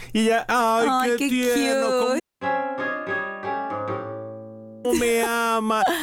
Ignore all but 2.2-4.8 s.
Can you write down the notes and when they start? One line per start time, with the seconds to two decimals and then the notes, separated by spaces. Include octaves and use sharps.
2.41 C4 C#4 E5
2.78 D4 F4 C#5 D#5
3.07 G3 C#5 D#5
3.43 A3 C#4 G4
3.70 G#2
3.88 A2 G4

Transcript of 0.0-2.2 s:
Y ella, ay, Ay, qué, qué tierno, cute.